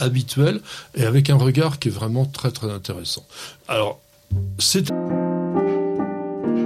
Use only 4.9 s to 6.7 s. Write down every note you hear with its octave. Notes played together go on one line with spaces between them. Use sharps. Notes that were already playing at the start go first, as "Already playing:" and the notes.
Already playing: F3 C4 D#4
F3 C4 D#4
G3 D4 G4
G3 D4 G4
D#3 A#3 F4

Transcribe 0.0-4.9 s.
habituel et avec un regard qui est vraiment très très intéressant. Alors, c'est